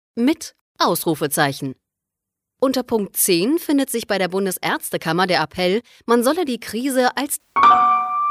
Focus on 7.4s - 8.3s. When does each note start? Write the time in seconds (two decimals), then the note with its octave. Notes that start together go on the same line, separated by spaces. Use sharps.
7.56 C#6
7.63 D6
7.70 F#5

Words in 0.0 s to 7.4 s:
Mit Ausrufezeichen. Unter Punkt 10 findet sich bei der Bundesärztekammer der Appell, man solle die Krise als